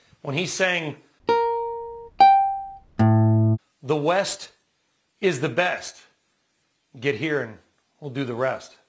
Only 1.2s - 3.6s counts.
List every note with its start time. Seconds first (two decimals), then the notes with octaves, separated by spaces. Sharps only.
1.29 A#4
2.20 G5
2.99 A2